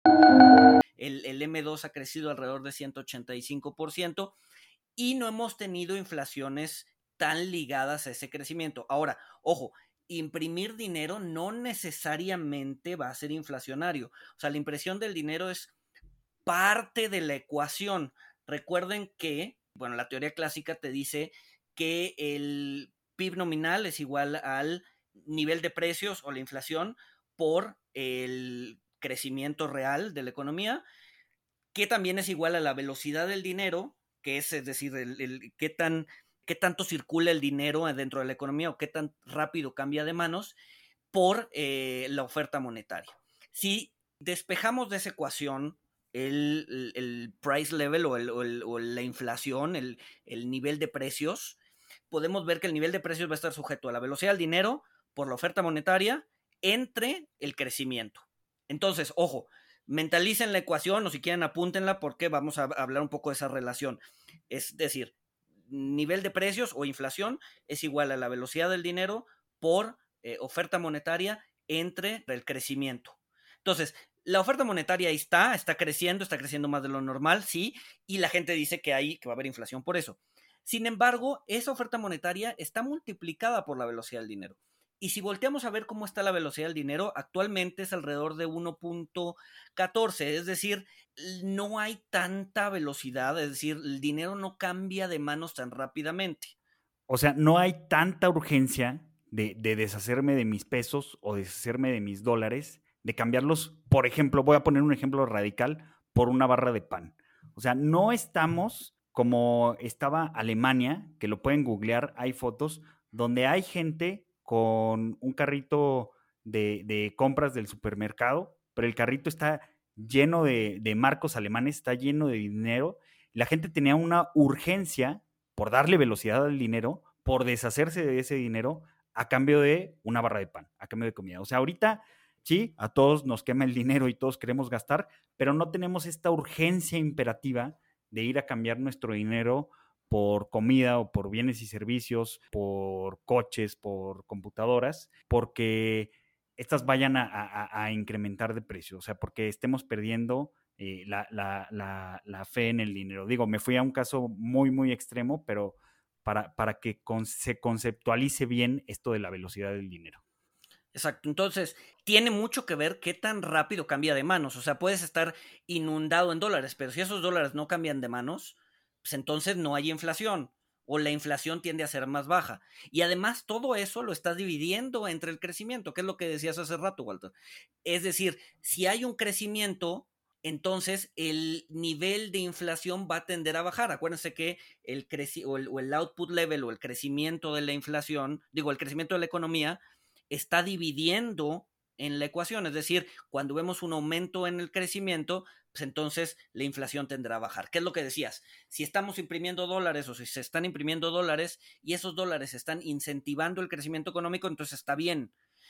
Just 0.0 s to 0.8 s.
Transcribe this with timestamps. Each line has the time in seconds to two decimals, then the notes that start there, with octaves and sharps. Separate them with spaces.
0.05 D#4 F#5
0.23 F#5
0.29 C4
0.40 F#5
0.52 A#4
0.58 F#5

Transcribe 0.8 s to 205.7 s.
el, el, M2 ha crecido alrededor de 185% y no hemos tenido inflaciones tan ligadas a ese crecimiento. Ahora, ojo, imprimir dinero no necesariamente va a ser inflacionario. O sea, la impresión del dinero es parte de la ecuación. Recuerden que, bueno, la teoría clásica te dice que el PIB nominal es igual al nivel de precios o la inflación por el crecimiento real de la economía, que también es igual a la velocidad del dinero, que es, es decir, el, qué, tan, qué tanto circula el dinero dentro de la economía o qué tan rápido cambia de manos por eh, la oferta monetaria. Si despejamos de esa ecuación el, price level o, la inflación, el, nivel de precios, podemos ver que el nivel de precios va a estar sujeto a la velocidad del dinero por la oferta monetaria entre el crecimiento. Entonces, ojo, mentalicen la ecuación o si quieren apúntenla porque vamos a hablar un poco de esa relación. Es decir, nivel de precios o inflación es igual a la velocidad del dinero por eh, oferta monetaria entre el crecimiento. Entonces, la oferta monetaria ahí está, está creciendo, está creciendo más de lo normal, sí, y la gente dice que hay, que va a haber inflación por eso. Sin embargo, esa oferta monetaria está multiplicada por la velocidad del dinero. Y si volteamos a ver cómo está la velocidad del dinero, actualmente es alrededor de 1.14, es decir, no hay tanta velocidad, es decir, el dinero no cambia de manos tan rápidamente. O sea, no hay tanta urgencia de, de deshacerme de mis pesos o deshacerme de mis dólares de cambiarlos, por ejemplo, voy a poner un ejemplo radical, por una barra de pan. O sea, no estamos como estaba Alemania, que lo pueden googlear, hay fotos donde hay gente con un carrito de, compras del supermercado, pero el carrito está lleno de, de marcos alemanes, está lleno de dinero. La gente tenía una urgencia por darle velocidad al dinero, por deshacerse de ese dinero a cambio de una barra de pan, a cambio de comida. O sea, ahorita sí, a todos nos quema el dinero y todos queremos gastar, pero no tenemos esta urgencia imperativa de ir a cambiar nuestro dinero por comida o por bienes y servicios, por coches, por computadoras, porque estas vayan a, incrementar de precio, o sea, porque estemos perdiendo eh, la, fe en el dinero. Digo, me fui a un caso muy, muy extremo, pero para, para que se conceptualice bien esto de la velocidad del dinero. Exacto, entonces tiene mucho que ver qué tan rápido cambia de manos, o sea, puedes estar inundado en dólares, pero si esos dólares no cambian de manos, pues entonces no hay inflación o la inflación tiende a ser más baja. Y además todo eso lo estás dividiendo entre el crecimiento, que es lo que decías hace rato, Walter. Es decir, si hay un crecimiento, entonces el nivel de inflación va a tender a bajar. Acuérdense que el, o o el output level o el crecimiento de la inflación, digo, el crecimiento de la economía, está dividiendo en la ecuación. Es decir, cuando vemos un aumento en el crecimiento, pues entonces la inflación tendrá a bajar. ¿Qué es lo que decías? Si estamos imprimiendo dólares o si se están imprimiendo dólares y esos dólares están incentivando el crecimiento económico, entonces está bien.